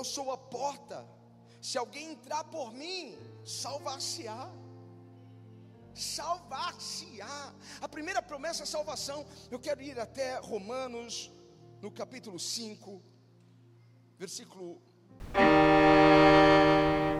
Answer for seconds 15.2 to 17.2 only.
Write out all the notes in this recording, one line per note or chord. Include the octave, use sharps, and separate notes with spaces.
D#3 G3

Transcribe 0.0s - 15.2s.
sou a porta. Se alguém entrar por mim, salvar-se-á. Salvar-se-á. A primeira promessa é salvação. Eu quero ir até Romanos, no capítulo 5, versículo